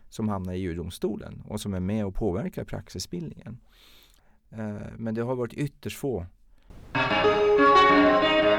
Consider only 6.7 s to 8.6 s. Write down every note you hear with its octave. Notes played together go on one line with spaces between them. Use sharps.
B2
G2
G#4
C#4
F#4
F#2
C4
D#4
G#2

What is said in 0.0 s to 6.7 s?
som hamnar i EU-domstolen och som är med och påverkar praxisbildningen. Eh, men det har varit ytterst få